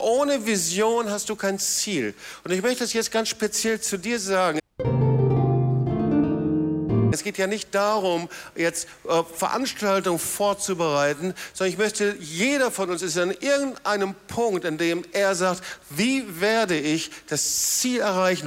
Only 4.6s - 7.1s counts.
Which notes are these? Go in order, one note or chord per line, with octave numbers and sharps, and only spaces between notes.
C5
C3 D#3 A#3 A#4
A4
G4
G4
F4
F2 D#3 A3 F4
D#4
D4
D#4
A2 G3 A#3 F4